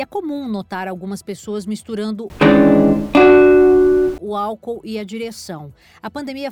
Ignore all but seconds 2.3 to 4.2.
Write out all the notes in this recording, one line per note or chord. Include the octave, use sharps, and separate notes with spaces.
D#3 E3 G#3 C#4 D4
D4 F#4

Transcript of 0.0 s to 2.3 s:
é comum notar algumas pessoas misturando